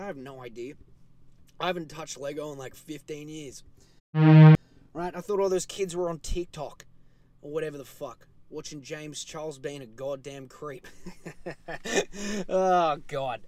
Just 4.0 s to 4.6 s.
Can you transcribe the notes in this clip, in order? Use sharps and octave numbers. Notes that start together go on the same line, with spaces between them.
D#3